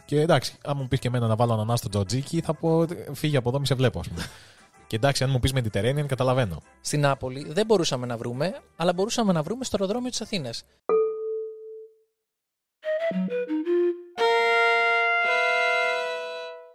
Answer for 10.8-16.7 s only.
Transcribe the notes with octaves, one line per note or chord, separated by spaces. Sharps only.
A4
D#5
E5
F#3
B4
D#4
F4
A#4 F5
B4 E5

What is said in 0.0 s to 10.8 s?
Και εντάξει, αν μου πεις και εμένα να βάλω ανανά στο τζοτζίκι, θα πω φύγει από εδώ, μη σε βλέπω, ας πούμε. και εντάξει, αν μου πεις Mediterranean, καταλαβαίνω. Στην Νάπολη δεν μπορούσαμε να βρούμε, αλλά μπορούσαμε να βρούμε στο αεροδρόμιο της Αθήνας.